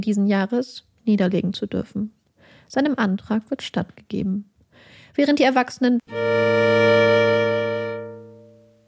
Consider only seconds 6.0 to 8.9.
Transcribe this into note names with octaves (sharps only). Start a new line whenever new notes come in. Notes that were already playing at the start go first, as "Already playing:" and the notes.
A2 A#4 D5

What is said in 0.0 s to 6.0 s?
diesen Jahres, niederlegen zu dürfen. Seinem Antrag wird stattgegeben. Während die Erwachsenen